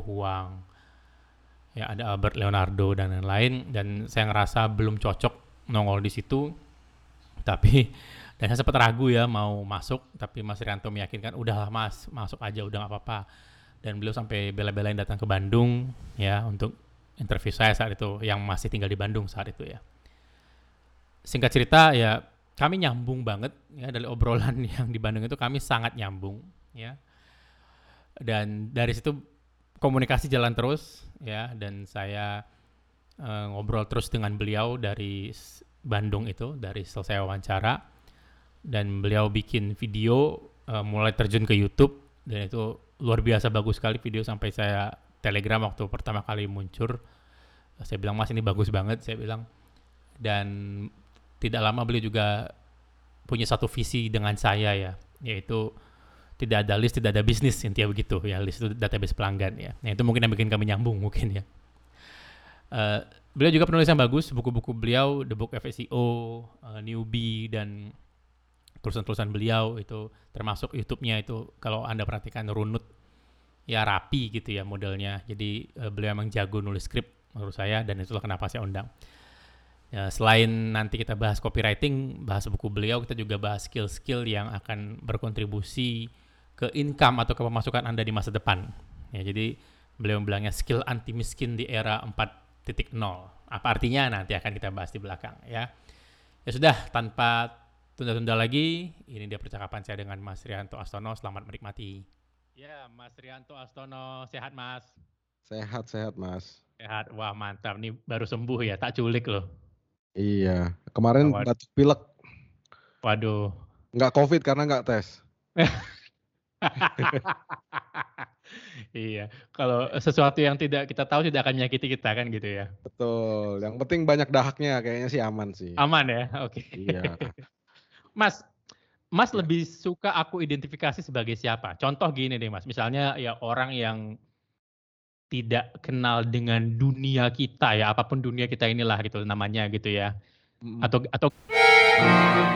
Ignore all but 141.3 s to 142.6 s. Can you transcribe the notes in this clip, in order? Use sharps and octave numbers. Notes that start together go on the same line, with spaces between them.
A4 A#4 E5 F5 G5 G#5
A#2 D#3 F3 F#4